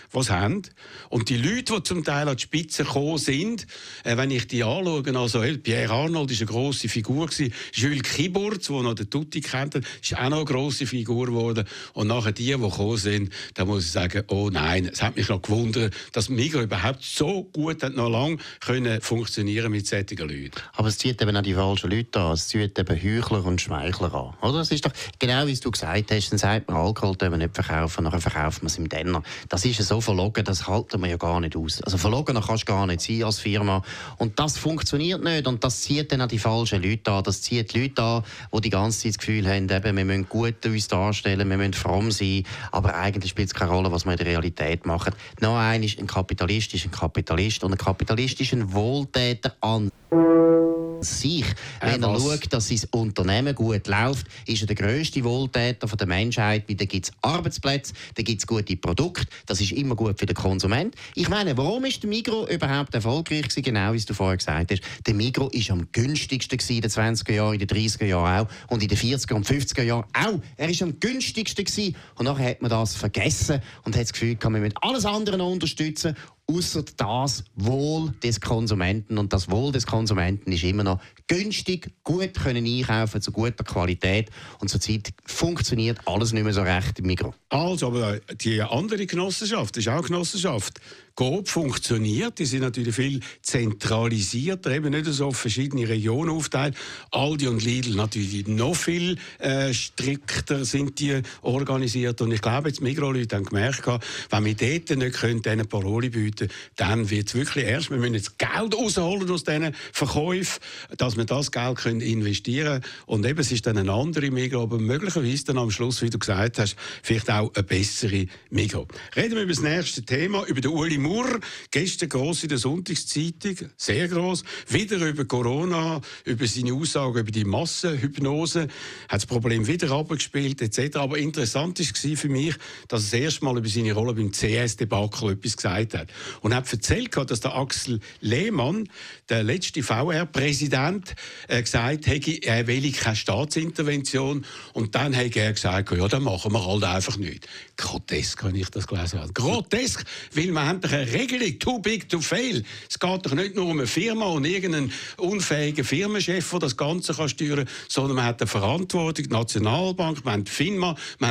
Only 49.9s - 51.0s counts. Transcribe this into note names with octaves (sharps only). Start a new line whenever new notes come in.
E3